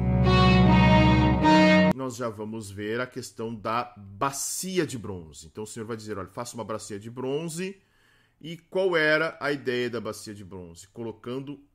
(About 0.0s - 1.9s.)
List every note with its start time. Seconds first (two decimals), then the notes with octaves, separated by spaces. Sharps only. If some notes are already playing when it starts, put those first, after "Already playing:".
Already playing: C#2 B2 F#3
0.25 F#4
0.65 D#4
1.43 F#2 D#3 F#3 D#4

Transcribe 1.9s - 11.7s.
nós já vamos ver a questão da bacia de bronze. Então o Senhor vai dizer: olha, faça uma bacia de bronze. E qual era a ideia da bacia de bronze? Colocando